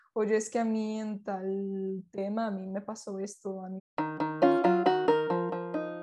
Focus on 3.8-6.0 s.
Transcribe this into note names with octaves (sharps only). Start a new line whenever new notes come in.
D#3
D#3
C#4 F4
F#3 F4
D#3 F#4
D#3 A#4
F3
F3
D#4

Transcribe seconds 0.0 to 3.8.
Oye, es que a mí en tal tema, a mí me pasó esto, a mí